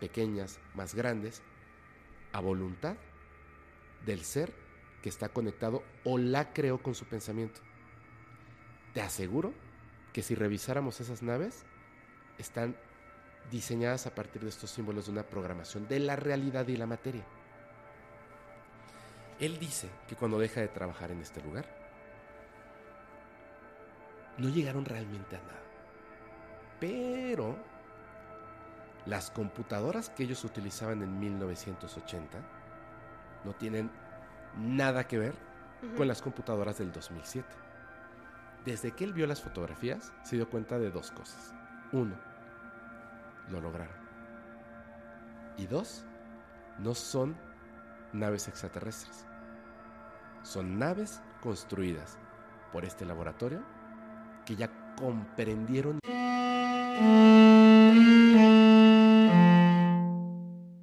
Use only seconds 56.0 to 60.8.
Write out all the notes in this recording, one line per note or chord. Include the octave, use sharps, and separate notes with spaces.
B3
A3
A#3
A3
F3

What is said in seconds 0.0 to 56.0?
pequeñas, más grandes, a voluntad del ser que está conectado o la creó con su pensamiento. Te aseguro que si revisáramos esas naves, están diseñadas a partir de estos símbolos de una programación de la realidad y la materia. Él dice que cuando deja de trabajar en este lugar, no llegaron realmente a nada. Pero las computadoras que ellos utilizaban en 1980 no tienen nada que ver con las computadoras del 2007. Desde que él vio las fotografías, se dio cuenta de dos cosas. Uno, lo lograron. Y dos, no son naves extraterrestres. Son naves construidas por este laboratorio que ya comprendieron